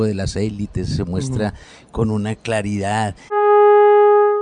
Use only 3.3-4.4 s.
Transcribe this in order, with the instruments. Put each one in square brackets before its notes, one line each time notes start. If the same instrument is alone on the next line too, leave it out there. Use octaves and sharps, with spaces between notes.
[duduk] G#4